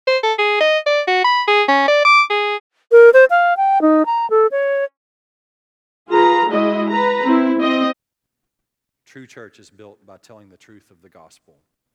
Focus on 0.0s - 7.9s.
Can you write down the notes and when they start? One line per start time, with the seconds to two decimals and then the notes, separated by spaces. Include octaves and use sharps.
0.07 C5
0.23 A4
0.38 G#4
0.61 D#5
0.86 D5
1.08 F#4
1.24 B5
1.48 G#4
1.68 C#4
1.88 D5
2.05 D6
2.30 G#4
2.92 A#4
3.14 C5
3.30 F5
3.57 G5
3.82 D#4
4.06 A#5
4.30 A4
4.51 C#5
6.09 F4 G#4 B4 A#5
6.49 G#3 E4 F#4 D#5
6.89 B4 A#5
7.24 C4 E4
7.59 C4 D#5